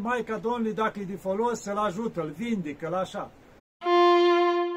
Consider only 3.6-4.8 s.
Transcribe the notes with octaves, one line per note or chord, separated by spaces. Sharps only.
F4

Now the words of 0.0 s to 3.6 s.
Maica Domnului, dacă e de folos, să-l ajută, îl vindecă, la așa.